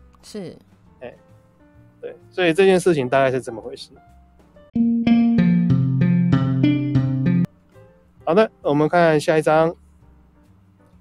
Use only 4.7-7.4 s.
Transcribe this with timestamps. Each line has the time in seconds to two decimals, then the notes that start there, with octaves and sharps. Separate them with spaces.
4.75 A#3
5.07 A#3
5.38 F3
5.70 C3
6.01 F3
6.32 C3
6.63 D4
6.95 C3
7.26 F3